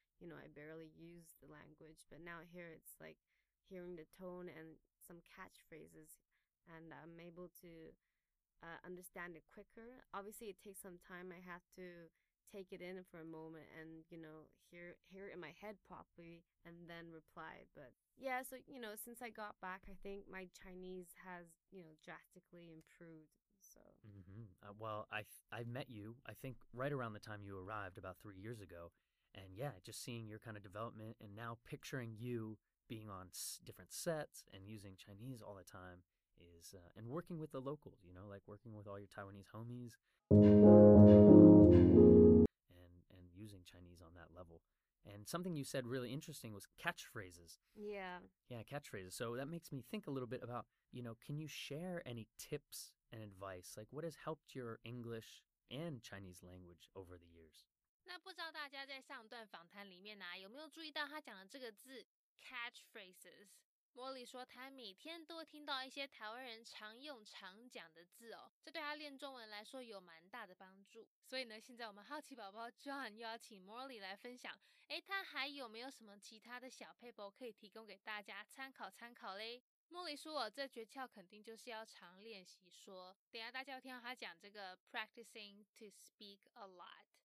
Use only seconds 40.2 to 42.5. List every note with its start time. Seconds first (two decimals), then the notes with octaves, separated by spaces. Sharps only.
40.31 G#2
40.63 G#3 F4 G#4 C5
40.95 G#2
41.27 F3 C4 D#4
41.59 F2
41.91 F3 A#3 G#4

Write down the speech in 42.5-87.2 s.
and and using Chinese on that level. And something you said really interesting was catchphrases. yeah Yeah, catchphrases. So that makes me think a little bit about, you know, can you share any tips and advice? Like what has helped your English and Chinese language over the years? 那不知道大家在上段访谈里面呢、有没有注意到他讲的这个字 catchphrases？莫莉说，他每天都会听到一些台湾人常用、常讲的字哦，这对他练中文来说有蛮大的帮助。所以呢，现在我们好奇宝宝 John 又要请莫莉来分享，诶，他还有没有什么其他的小 paper 可以提供给大家参考参考嘞？莫莉说：“我这诀窍肯定就是要常练习说。等下大家要听到他讲这个 practicing to speak a lot。